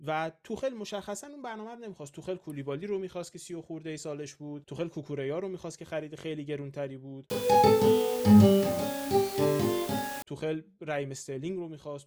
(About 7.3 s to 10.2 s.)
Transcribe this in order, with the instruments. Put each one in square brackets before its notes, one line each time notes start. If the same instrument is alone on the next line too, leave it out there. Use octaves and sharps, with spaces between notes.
[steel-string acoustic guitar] B4
G#5
A4
B3
G#2
G3
F2
C#4
G4
D3
F4
C#4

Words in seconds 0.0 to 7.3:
و توخل مشخصا اون برنامه رو نمی‌خواست. توخل کولیبالی رو می‌خواست که 30 خورده ای سالش بود. توخل کوکوریا رو می‌خواست که خرید خیلی گرونتری بود.